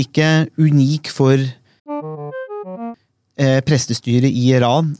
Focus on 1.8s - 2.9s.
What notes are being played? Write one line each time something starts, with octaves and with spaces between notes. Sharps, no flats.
D4
D#3
D3
C5
G#4
F#3
A#3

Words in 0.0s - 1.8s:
ikke unik for